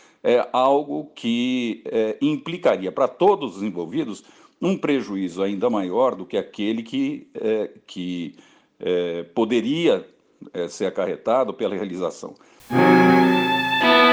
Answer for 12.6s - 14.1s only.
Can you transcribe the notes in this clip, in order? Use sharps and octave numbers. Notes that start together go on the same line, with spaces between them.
C3 D#3 F#3 G#5
A5
B3 E4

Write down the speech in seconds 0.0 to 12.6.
é algo que é, implicaria para todos os envolvidos um prejuízo ainda maior do que aquele que, é, que é, poderia é, ser acarretado pela realização.